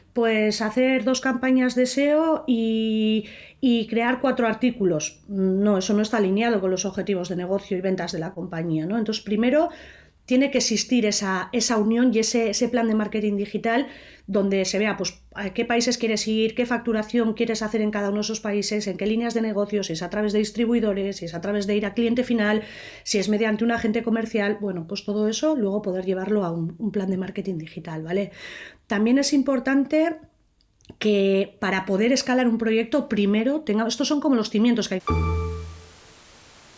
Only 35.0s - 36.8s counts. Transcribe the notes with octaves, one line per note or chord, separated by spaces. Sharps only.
E2 A4 D6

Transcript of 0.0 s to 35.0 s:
pues hacer dos campañas de SEO y, y, crear cuatro artículos. No, eso no está alineado con los objetivos de negocio y ventas de la compañía, ¿no? Entonces, primero tiene que existir esa, esa unión y ese, ese, plan de marketing digital donde se vea pues, a qué países quieres ir, qué facturación quieres hacer en cada uno de esos países, en qué líneas de negocio, si es a través de distribuidores, si es a través de ir a cliente final, si es mediante un agente comercial, bueno, pues todo eso luego poder llevarlo a un, plan de marketing digital, ¿vale? También es importante que para poder escalar un proyecto, primero tenga, estos son como los cimientos que hay